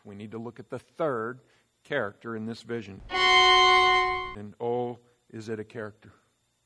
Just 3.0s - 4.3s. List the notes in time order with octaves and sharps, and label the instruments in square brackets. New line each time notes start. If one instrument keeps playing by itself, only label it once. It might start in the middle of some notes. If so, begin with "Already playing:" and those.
[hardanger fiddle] F#4 C6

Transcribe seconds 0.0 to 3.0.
We need to look at the third character in this vision.